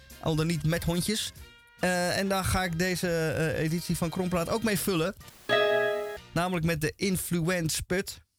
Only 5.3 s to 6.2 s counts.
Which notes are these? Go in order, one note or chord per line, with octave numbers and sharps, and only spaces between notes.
G#4 D#5 E5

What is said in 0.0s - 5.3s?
Al dan niet met hondjes. Eh, en daar ga ik deze eh, editie van Krompraat ook mee vullen.